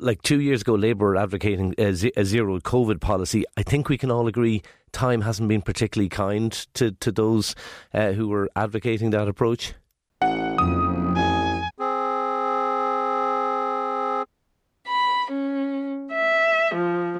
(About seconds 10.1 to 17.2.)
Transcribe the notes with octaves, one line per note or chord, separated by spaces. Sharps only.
A1 F#5
F#1 F2 D#6
A1 G#5
C4 G#4
B5
C#4
E5
F3